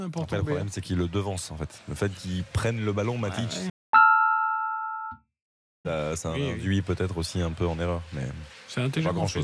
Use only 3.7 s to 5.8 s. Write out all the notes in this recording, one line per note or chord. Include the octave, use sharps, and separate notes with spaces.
A5 E6 F6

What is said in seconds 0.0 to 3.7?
hein, pour Après, le problème, c'est qu'il le devance en fait. Le fait qu'il prenne le ballon, Matic, ouais.